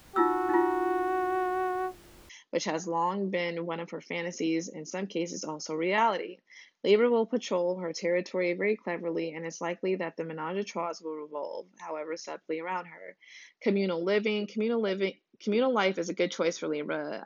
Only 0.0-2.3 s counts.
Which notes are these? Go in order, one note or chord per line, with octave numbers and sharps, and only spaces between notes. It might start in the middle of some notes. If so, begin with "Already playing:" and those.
D#4 F4 F#4 E6
D#4 F4